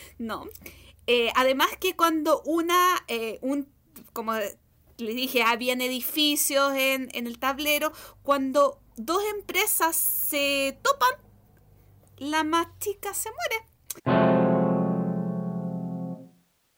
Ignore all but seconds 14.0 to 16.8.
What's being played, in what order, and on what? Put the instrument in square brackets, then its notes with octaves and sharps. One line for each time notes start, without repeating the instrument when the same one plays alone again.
[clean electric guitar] C3 F3 F#3 G#3 A3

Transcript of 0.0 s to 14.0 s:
no. Eh, además que cuando una, eh, un, como les dije, habían edificios en, en el tablero, cuando dos empresas se topan, la más chica se muere.